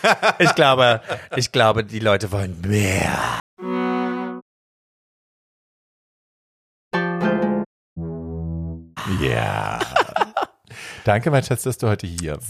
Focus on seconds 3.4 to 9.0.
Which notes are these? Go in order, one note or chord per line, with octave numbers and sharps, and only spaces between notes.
F#3 B3
F3 G4 D5 A5 C#6 G6
D2 G#3 E4 F4 C5 G6
G#3
E2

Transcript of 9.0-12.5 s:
Ja. Danke, mein Schatz, dass du heute hier warst.